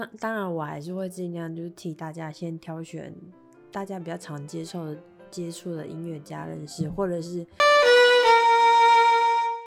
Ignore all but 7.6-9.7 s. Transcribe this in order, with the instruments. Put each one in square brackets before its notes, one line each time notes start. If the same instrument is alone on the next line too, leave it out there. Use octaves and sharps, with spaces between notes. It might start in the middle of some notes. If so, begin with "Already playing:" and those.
Already playing: [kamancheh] D5
B4
A#4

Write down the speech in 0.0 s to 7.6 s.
当然，我还是会尽量就是替大家先挑选大家比较常接受的。接触的音乐家认识，或者是